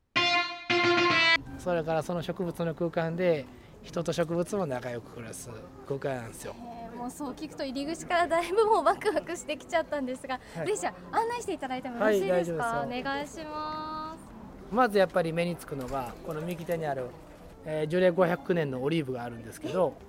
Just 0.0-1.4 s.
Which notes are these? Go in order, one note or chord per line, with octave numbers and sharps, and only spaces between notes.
F4
F4
F4
F4
E4